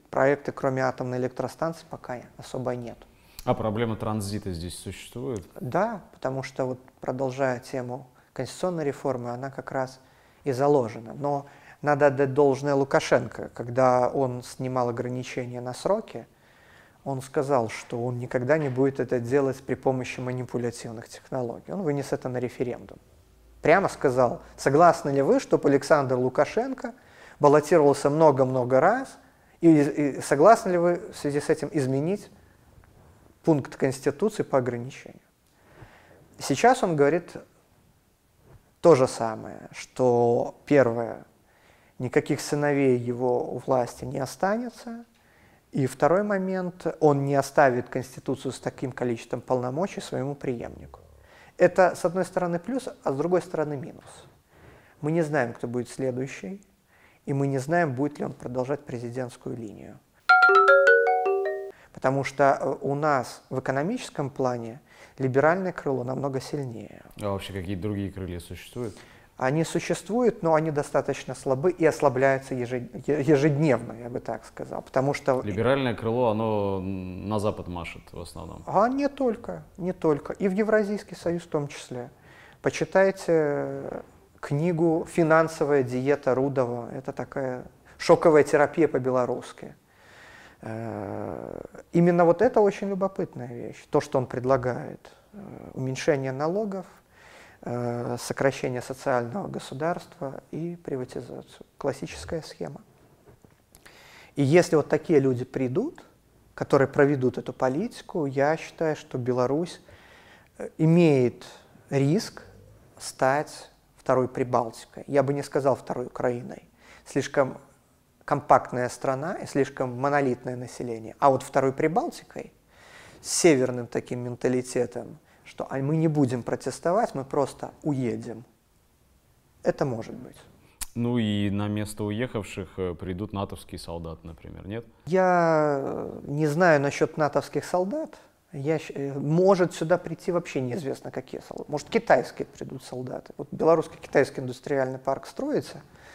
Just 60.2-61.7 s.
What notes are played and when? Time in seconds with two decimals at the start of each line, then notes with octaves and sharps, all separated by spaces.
60.29 F#5 F6
60.42 F6
60.49 G4
60.55 E6
60.68 C#5 F6
60.87 A#4 F#6
61.07 F#5
61.26 G4
61.45 D#5